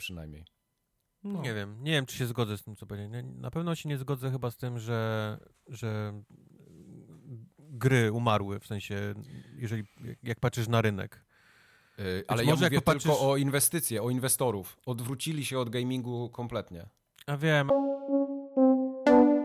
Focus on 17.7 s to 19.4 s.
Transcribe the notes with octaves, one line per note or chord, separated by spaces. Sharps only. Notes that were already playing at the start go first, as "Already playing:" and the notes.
Already playing: C#4
C#4
C4
B3 D4